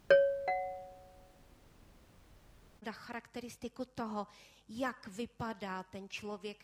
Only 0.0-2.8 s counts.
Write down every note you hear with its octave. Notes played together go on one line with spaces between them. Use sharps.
C#5
F#5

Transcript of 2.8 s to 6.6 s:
dá charakteristiku toho, jak vypadá ten člověk,